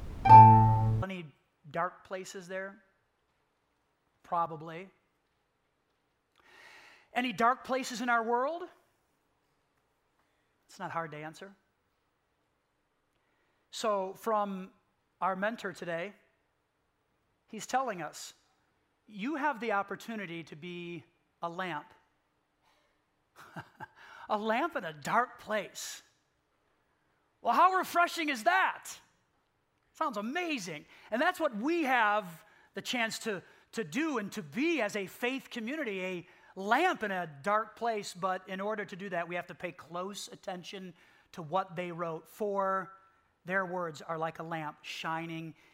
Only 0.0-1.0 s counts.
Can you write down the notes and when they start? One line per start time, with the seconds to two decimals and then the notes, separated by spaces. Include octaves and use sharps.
0.25 A2 G5 A5